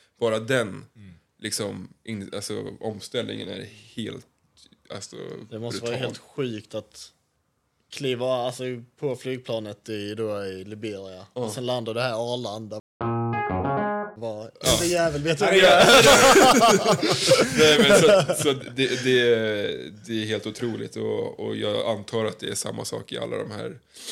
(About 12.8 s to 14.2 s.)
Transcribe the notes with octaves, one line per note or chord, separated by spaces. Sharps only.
A#2
G#4
F#2
C#3
G#3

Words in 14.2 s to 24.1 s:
Bara, ja. Det jävel vet du vad det är. Nej, men så, så det, det, är- det är helt otroligt och, och jag antar att det är samma sak i alla de här